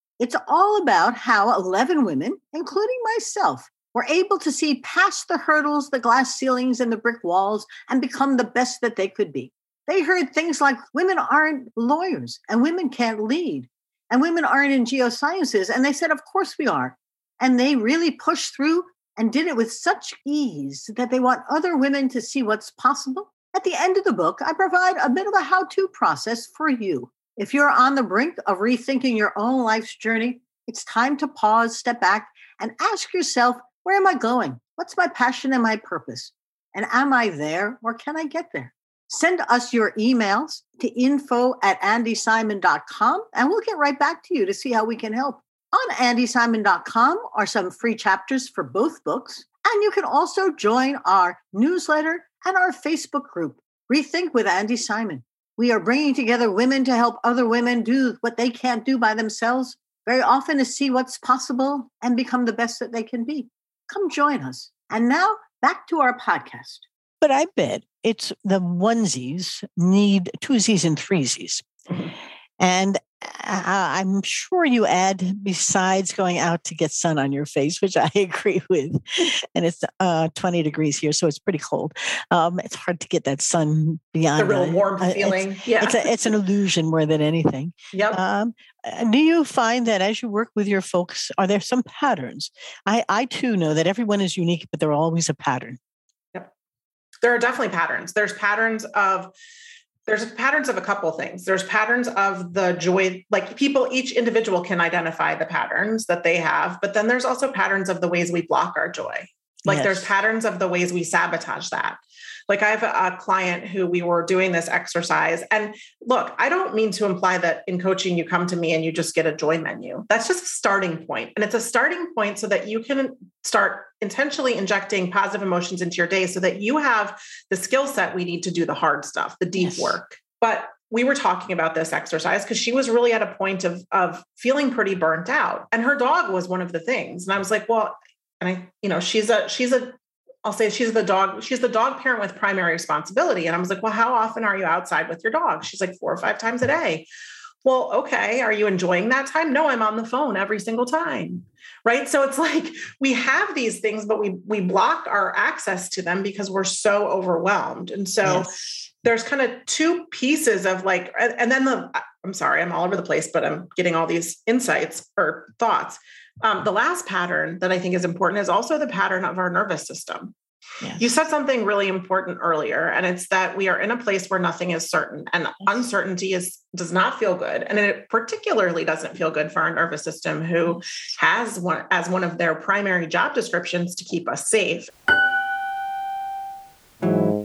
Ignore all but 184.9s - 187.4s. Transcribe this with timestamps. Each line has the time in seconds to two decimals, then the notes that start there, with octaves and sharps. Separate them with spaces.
185.08 G5 F#6
187.02 G#2 E3 F#3 E4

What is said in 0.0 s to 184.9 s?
It's all about how 11 women, including myself, were able to see past the hurdles, the glass ceilings, and the brick walls and become the best that they could be. They heard things like women aren't lawyers and women can't lead and women aren't in geosciences. And they said, Of course we are. And they really pushed through and did it with such ease that they want other women to see what's possible. At the end of the book, I provide a bit of a how to process for you if you're on the brink of rethinking your own life's journey, it's time to pause, step back, and ask yourself, where am I going? What's my passion and my purpose? And am I there or can I get there? Send us your emails to info at andysimon.com and we'll get right back to you to see how we can help. On andysimon.com are some free chapters for both books. And you can also join our newsletter and our Facebook group, Rethink with Andy Simon. We are bringing together women to help other women do what they can't do by themselves, very often to see what's possible and become the best that they can be. Come join us. And now back to our podcast. But I bet it's the onesies need twosies and threesies. Mm-hmm. And I'm sure you add besides going out to get sun on your face, which I agree with. And it's uh, 20 degrees here, so it's pretty cold. Um, it's hard to get that sun beyond the real warm uh, feeling. It's, yeah, it's, a, it's, an illusion more than anything. Yep. Um, do you find that as you work with your folks, are there some patterns? I, I too know that everyone is unique, but there are always a pattern. Yep. There are definitely patterns. There's patterns of there's patterns of a couple things. There's patterns of the joy like people each individual can identify the patterns that they have but then there's also patterns of the ways we block our joy like yes. there's patterns of the ways we sabotage that like I have a client who we were doing this exercise. And look, I don't mean to imply that in coaching you come to me and you just get a joy menu. That's just a starting point. And it's a starting point so that you can start intentionally injecting positive emotions into your day so that you have the skill set we need to do the hard stuff, the deep yes. work. But we were talking about this exercise because she was really at a point of of feeling pretty burnt out and her dog was one of the things and i was like well and i you know she's a she's a I'll say she's the dog, she's the dog parent with primary responsibility. And I was like, well, how often are you outside with your dog? She's like four or five times a day. Well, okay. Are you enjoying that time? No, I'm on the phone every single time. Right. So it's like we have these things, but we we block our access to them because we're so overwhelmed. And so yes. there's kind of two pieces of like, and then the I'm sorry, I'm all over the place, but I'm getting all these insights or thoughts. Um, the last pattern that I think is important is also the pattern of our nervous system. Yes. You said something really important earlier, and it's that we are in a place where nothing is certain, and uncertainty is does not feel good, and it particularly doesn't feel good for our nervous system, who has one as one of their primary job descriptions to keep us safe.